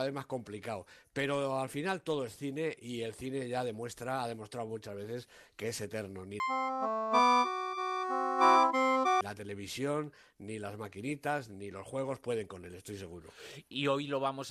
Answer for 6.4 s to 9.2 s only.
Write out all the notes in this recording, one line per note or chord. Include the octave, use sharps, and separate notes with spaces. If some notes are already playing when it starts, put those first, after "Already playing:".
Already playing: C6
C4
A3
B3 D6
F#4
F#4
C4
E4 D6
C4 C6
F#4 D6